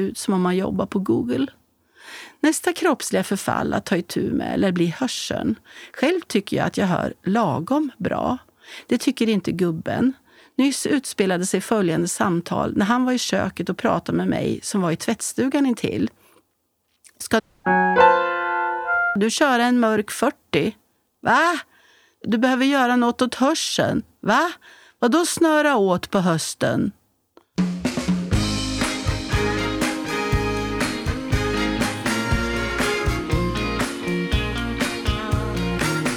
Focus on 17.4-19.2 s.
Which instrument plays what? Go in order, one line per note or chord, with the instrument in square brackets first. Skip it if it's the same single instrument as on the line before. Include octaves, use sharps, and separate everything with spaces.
[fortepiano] F#3 [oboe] G#5
[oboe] F4 [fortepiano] B4 C5 A5
[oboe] F5